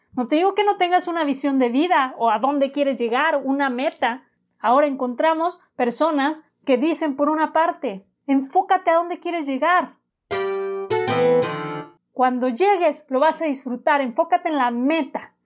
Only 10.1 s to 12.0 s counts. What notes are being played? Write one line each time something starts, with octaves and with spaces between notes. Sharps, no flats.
G3 G4 F5
F#4 A4
E3 B3 C4
D3 D#3 F3